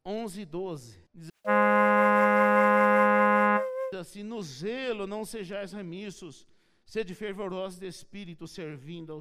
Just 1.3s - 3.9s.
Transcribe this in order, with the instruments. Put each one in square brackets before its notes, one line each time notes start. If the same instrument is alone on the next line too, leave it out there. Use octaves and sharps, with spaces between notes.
[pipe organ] G#3 [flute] C5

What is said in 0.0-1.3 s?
11 e 12. Diz